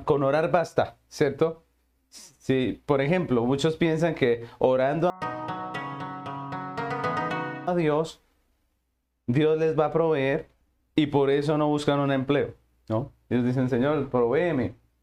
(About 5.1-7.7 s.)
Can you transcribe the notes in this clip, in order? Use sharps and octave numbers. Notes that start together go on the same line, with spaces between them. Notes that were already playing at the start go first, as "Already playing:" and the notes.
Already playing: F#3
B2 D#4
F#3
C#3 C#4
F#3
C#3
F#3
C#3 A#3
B3
E3 G#3 B3
D#4
C#3 F#4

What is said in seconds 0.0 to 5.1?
con orar basta, ¿cierto? Si, por ejemplo, muchos piensan que orando